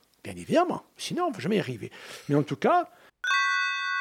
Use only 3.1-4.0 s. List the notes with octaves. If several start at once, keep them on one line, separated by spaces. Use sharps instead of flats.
C#6 F#6 G6 B6